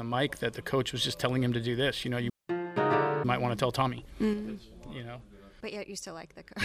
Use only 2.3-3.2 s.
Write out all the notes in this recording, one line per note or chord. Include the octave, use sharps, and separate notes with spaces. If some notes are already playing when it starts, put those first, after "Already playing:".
F3
C#3 D#4 F#4 A#4
D3 E4 F4 G4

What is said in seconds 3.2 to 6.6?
might want to tell Tommy mm-hmm. you know but yet you still like the